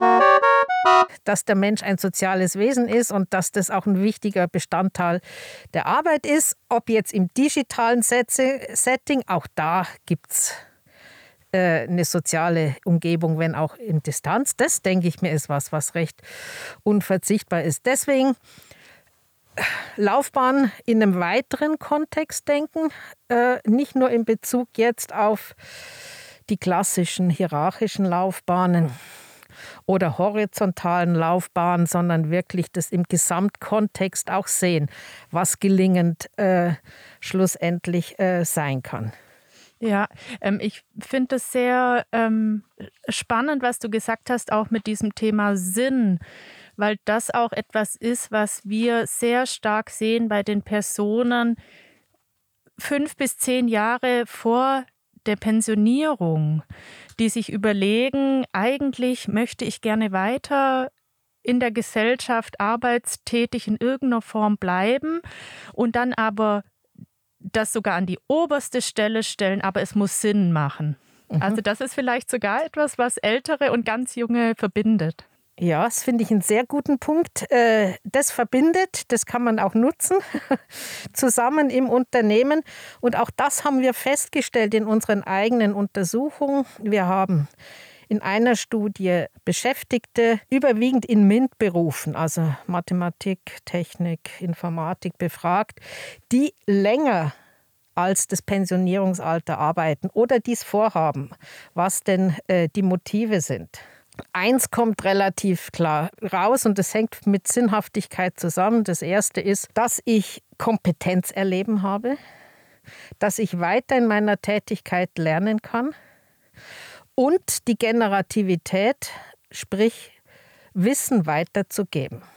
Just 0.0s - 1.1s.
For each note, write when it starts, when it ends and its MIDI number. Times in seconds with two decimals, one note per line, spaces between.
0.01 0.18 58
0.01 0.18 66
0.20 0.37 67
0.20 0.37 73
0.20 0.37 74
0.42 0.62 70
0.42 0.62 73
0.69 0.83 78
0.85 1.01 66
0.85 1.01 76
0.85 1.01 83
0.85 1.01 87
0.85 1.01 89
0.85 1.01 90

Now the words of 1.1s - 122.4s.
dass der Mensch ein soziales Wesen ist und dass das auch ein wichtiger Bestandteil der Arbeit ist, ob jetzt im digitalen Setting, auch da gibt es äh, eine soziale Umgebung, wenn auch in Distanz. Das, denke ich mir, ist was, was recht unverzichtbar ist. Deswegen Laufbahn in einem weiteren Kontext denken, äh, nicht nur in Bezug jetzt auf die klassischen hierarchischen Laufbahnen oder horizontalen Laufbahnen, sondern wirklich das im Gesamtkontext auch sehen, was gelingend äh, schlussendlich äh, sein kann. Ja, ähm, ich finde es sehr ähm, spannend, was du gesagt hast, auch mit diesem Thema Sinn, weil das auch etwas ist, was wir sehr stark sehen bei den Personen fünf bis zehn Jahre vor der Pensionierung, die sich überlegen, eigentlich möchte ich gerne weiter in der Gesellschaft arbeitstätig in irgendeiner Form bleiben und dann aber das sogar an die oberste Stelle stellen, aber es muss Sinn machen. Mhm. Also das ist vielleicht sogar etwas, was Ältere und ganz Junge verbindet. Ja, das finde ich einen sehr guten Punkt. Äh, das verbindet, das kann man auch nutzen, zusammen im Unternehmen. Und auch das haben wir festgestellt in unseren eigenen Untersuchungen. Wir haben in einer Studie Beschäftigte überwiegend in MINT-Berufen, also Mathematik, Technik, Informatik befragt, die länger als das Pensionierungsalter arbeiten oder dies vorhaben, was denn äh, die Motive sind. Eins kommt relativ klar raus und das hängt mit Sinnhaftigkeit zusammen. Das erste ist, dass ich Kompetenz erleben habe, dass ich weiter in meiner Tätigkeit lernen kann und die Generativität, sprich Wissen weiterzugeben.